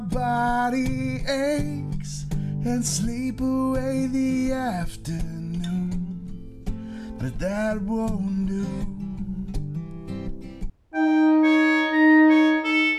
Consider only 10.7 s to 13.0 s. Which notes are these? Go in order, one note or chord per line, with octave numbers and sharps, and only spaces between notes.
D#4 G5
C#5
A#5
C#5
A4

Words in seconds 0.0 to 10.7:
body aches and sleep away the afternoon, but that won't do.